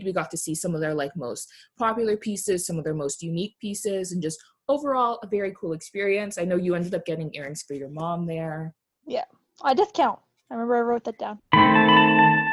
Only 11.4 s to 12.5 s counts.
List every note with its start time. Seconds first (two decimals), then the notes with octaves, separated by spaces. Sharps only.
11.53 D#3 A3 C4 B5
11.75 A5
11.89 B5
11.97 A5
12.19 A5